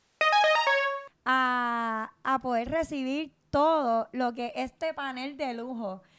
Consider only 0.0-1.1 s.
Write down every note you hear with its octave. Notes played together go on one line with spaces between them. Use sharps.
D#5
G#5
D#5
A#5
C#5